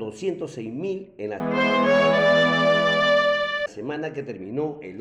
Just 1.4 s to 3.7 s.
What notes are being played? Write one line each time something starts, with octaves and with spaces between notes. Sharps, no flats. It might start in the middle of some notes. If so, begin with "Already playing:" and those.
Already playing: E3 G#3 B3
C5
C#5
D5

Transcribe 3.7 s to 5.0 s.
semana que terminó el